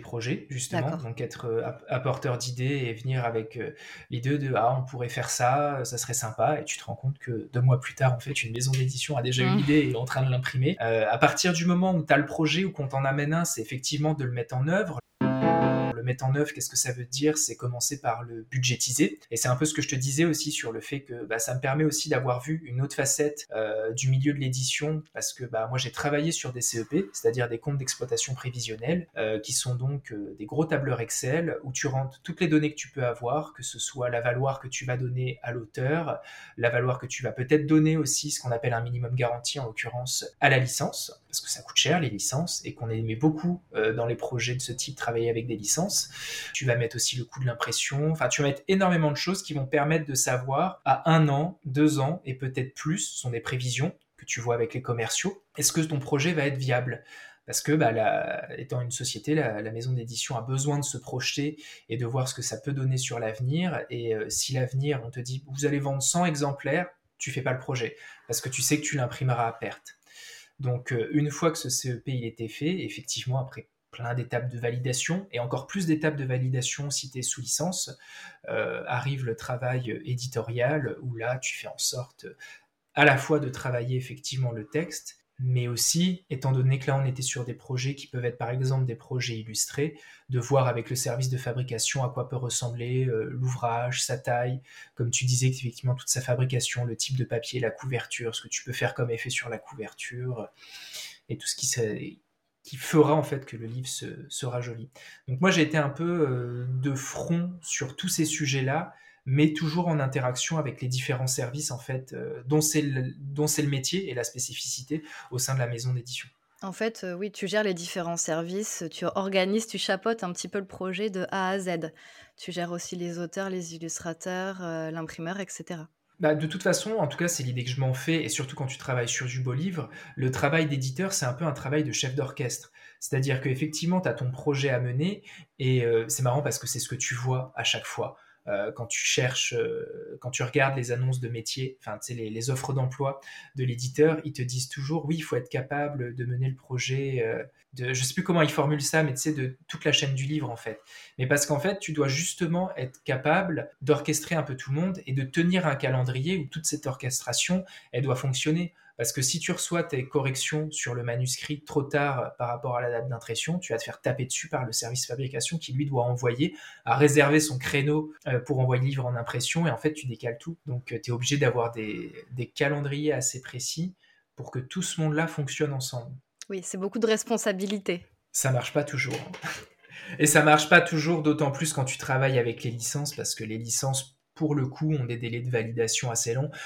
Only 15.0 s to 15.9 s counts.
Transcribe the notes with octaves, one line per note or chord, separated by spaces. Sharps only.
C3
E3 A3
C3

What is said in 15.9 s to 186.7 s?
Le mettre en œuvre, qu'est-ce que ça veut dire? C'est commencer par le budgétiser, et c'est un peu ce que je te disais aussi sur le fait que bah, ça me permet aussi d'avoir vu une autre facette du milieu de l'édition, parce que bah moi j'ai travaillé sur des CEP C'est-à-dire des comptes d'exploitation prévisionnelle, euh, qui sont donc euh, des gros tableurs Excel où tu rentres toutes les données que tu peux avoir, que ce soit la valoir que tu vas donner à l'auteur, la valoir que tu vas peut-être donner aussi, ce qu'on appelle un minimum garanti, en l'occurrence à la licence, parce que ça coûte cher les licences, et qu'on aimait beaucoup dans les projets de ce type travailler avec des licences. Tu vas mettre aussi le coût de l'impression, enfin tu vas mettre énormément de choses qui vont permettre de savoir à un an, deux ans et peut-être plus, ce sont des prévisions que tu vois avec les commerciaux, est-ce que ton projet va être viable? Parce que, bah, étant une société, la, maison d'édition a besoin de se projeter et de voir ce que ça peut donner sur l'avenir. Et euh, si l'avenir, on te dit, vous allez vendre 100 exemplaires, tu fais pas le projet, parce que tu sais que tu l'imprimeras à perte. Donc, euh, une fois que ce CEP il était fait, effectivement, après plein d'étapes de validation et encore plus d'étapes de validation si tu es sous licence, euh, arrive le travail éditorial où là tu fais en sorte à la fois de travailler effectivement le texte, mais aussi, étant donné que là on était sur des projets qui peuvent être par exemple des projets illustrés, de voir avec le service de fabrication à quoi peut ressembler euh, l'ouvrage, sa taille, comme tu disais effectivement toute sa fabrication, le type de papier, la couverture, ce que tu peux faire comme effet sur la couverture, et tout ce qui, fera en fait que le livre sera joli. Donc moi j'ai été un peu euh, de front sur tous ces sujets-là, mais toujours en interaction avec les différents services en fait euh, dont c'est le, le métier et la spécificité au sein de la maison d'édition. En fait, euh, oui, tu gères les différents services, tu organises, tu chapeautes un petit peu le projet de A à Z. Tu gères aussi les auteurs, les illustrateurs, euh, l'imprimeur, etc. Bah, de toute façon, en tout cas, c'est l'idée que je m'en fais, et surtout quand tu travailles sur du beau livre, le travail d'éditeur, c'est un peu un travail de chef d'orchestre. C'est-à-dire qu'effectivement, tu as ton projet à mener, et c'est marrant parce que c'est ce que tu vois à chaque fois. Euh, quand tu cherches, euh, quand tu regardes les annonces de métier, enfin, les, les offres d'emploi de l'éditeur, ils te disent toujours, oui, il faut être capable de mener le projet euh, de, je sais plus comment ils formulent ça, mais tu sais, de toute la chaîne du livre, en fait. Mais parce qu'en fait, tu dois justement être capable d'orchestrer un peu tout le monde et de tenir un calendrier où toute cette orchestration, elle doit fonctionner. Parce que si tu reçois tes corrections sur le manuscrit trop tard par rapport à la date d'impression, tu vas te faire taper dessus par le service fabrication qui lui doit envoyer, à réserver son créneau euh, pour envoyer le livre en impression et en fait tu décales tout. Donc euh, tu es obligé d'avoir des, des calendriers assez précis pour que tout ce monde-là fonctionne ensemble. Oui, c'est beaucoup de responsabilités. Ça marche pas toujours. Et ça marche pas toujours, d'autant plus quand tu travailles avec les licences, parce que les licences, pour le coup, ont des délais de validation assez longs.